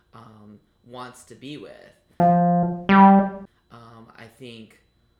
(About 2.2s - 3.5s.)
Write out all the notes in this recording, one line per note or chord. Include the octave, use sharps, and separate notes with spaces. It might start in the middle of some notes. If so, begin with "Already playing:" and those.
Already playing: F3
G3